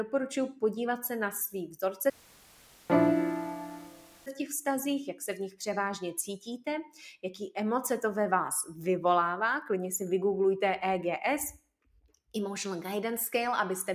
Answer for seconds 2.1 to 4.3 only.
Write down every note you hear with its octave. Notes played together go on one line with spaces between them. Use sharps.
F3 D4 E4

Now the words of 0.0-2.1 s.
doporučuji podívat se na svý vzorce